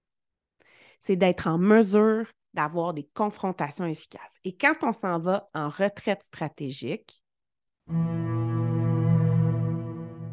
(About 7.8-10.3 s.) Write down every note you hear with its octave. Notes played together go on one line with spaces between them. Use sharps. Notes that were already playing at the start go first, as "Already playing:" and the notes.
A#2 E3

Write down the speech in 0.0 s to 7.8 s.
C'est d'être en mesure d'avoir des confrontations efficaces. Et quand on s'en va en retraite stratégique,